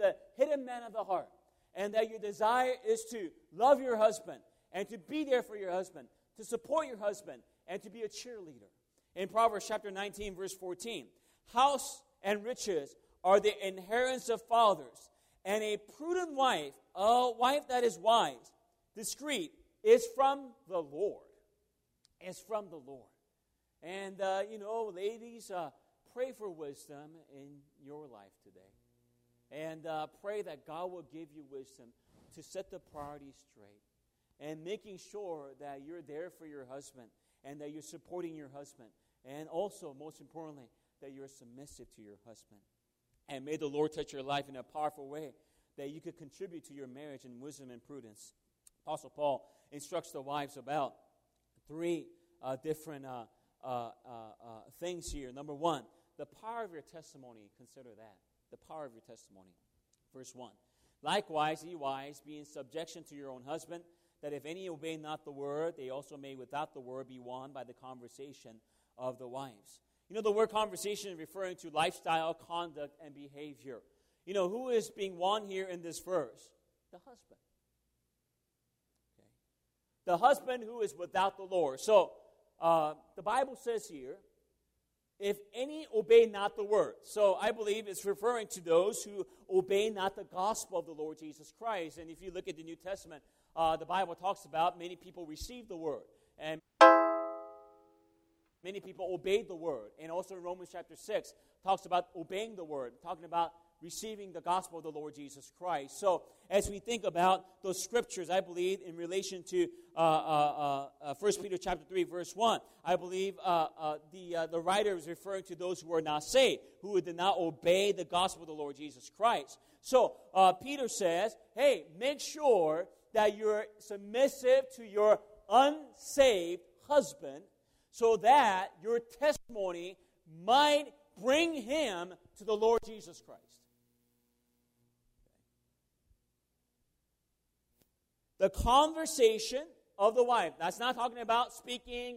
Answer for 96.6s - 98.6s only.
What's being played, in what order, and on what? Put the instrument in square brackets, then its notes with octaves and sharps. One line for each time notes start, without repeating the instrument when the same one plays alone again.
[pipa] E4 G#4 C5 E5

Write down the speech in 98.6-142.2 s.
many people obeyed the word. And also in Romans chapter 6 talks about obeying the word, talking about receiving the gospel of the Lord Jesus Christ. So, as we think about those scriptures, I believe in relation to uh, uh, uh, 1 uh, Peter chapter 3, verse 1, I believe uh, uh, the, the writer is referring to those who are not saved, who did not obey the gospel of the Lord Jesus Christ. So, Peter says, hey, make sure that you're submissive to your unsaved husband so that your testimony might bring him to the Lord Jesus Christ. the conversation of the wife. That's not talking about speaking